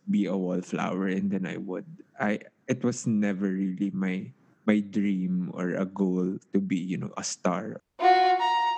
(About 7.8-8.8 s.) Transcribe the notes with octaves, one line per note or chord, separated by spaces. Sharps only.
F4 F#4
A#5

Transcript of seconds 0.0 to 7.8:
be a wallflower, and then I would. I, it was never really my, my dream or a goal to be, you know, a star